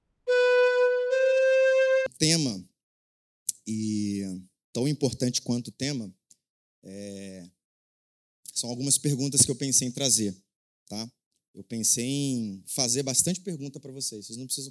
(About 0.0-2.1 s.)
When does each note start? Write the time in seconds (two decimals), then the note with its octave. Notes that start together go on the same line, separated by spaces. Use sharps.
0.27 B4
1.10 C5